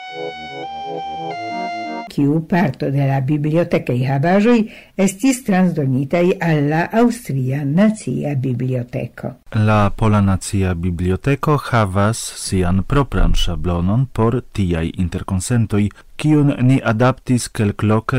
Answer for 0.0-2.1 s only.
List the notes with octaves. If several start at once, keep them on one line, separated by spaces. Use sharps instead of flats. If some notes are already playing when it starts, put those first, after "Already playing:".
Already playing: F#5
C#3 E3
D#2
C#3
E3
D#2 G5
C#3 E3
D#2 G5
E3
C#3
A2 F5
F#3 A#3 D#4
A2
F#3 A#3 D#4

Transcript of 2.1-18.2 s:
ciu parto de la bibliotecai habajoi estis transdonitai alla Austria Nazia Biblioteco. La Pola Nazia Biblioteco havas sian propran szablonon por tiai interconsentoi, kiun ni adaptis kelkloke